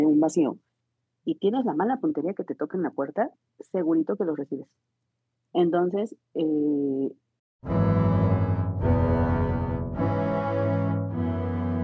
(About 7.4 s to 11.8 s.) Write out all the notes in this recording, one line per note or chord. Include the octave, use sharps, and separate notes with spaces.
G#1 F#2 E3
F#1 E2 B2 B3
G#2 E3 C#4
F#2 E3 B3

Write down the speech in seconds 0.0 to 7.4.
un vacío. Y tienes la mala puntería que te toca en la puerta, segurito que lo recibes. Entonces, eh,